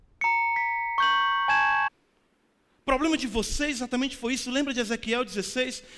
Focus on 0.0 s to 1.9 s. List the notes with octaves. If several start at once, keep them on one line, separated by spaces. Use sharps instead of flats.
A#5 C#7
B6
C#6 G6 F#7
G#5 A5 G#6 E7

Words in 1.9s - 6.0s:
O problema de vocês exatamente foi isso. Lembra de Ezequiel 16?